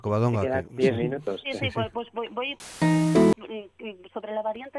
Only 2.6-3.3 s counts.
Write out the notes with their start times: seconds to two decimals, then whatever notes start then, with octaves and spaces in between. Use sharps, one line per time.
2.82 E3 D#4
3.15 G#3 B3 E4 F#4 A4